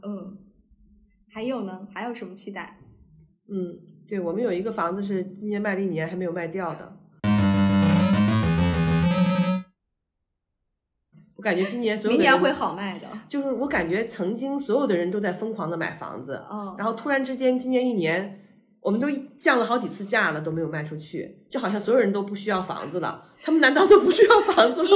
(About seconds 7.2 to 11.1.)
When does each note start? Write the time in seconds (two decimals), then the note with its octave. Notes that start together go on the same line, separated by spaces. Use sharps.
7.24 G#2 G#3
7.38 G2 G3
7.53 G2 G3
7.68 G2 G3
7.82 E3
7.90 F3
7.98 F#3
8.05 G3
8.13 G#2 G#3
8.28 A2 A3
8.43 E2 E3
8.58 F2 F3
8.73 E2 E3
8.87 E2 E3
9.03 F3
9.11 F#3
9.18 F3
9.26 F#3
9.34 F3
9.42 F#3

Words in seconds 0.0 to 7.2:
嗯，还有呢？还有什么期待？嗯，对我们有一个房子是今年卖了一年还没有卖掉的。